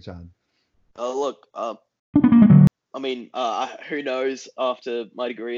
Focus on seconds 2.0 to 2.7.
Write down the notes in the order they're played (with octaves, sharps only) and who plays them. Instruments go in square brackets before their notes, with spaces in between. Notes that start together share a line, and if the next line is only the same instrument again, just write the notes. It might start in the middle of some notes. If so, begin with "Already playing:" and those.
[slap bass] D4
B3
A#3
G#3
D3 F#3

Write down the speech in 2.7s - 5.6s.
I mean, uh, who knows after my degree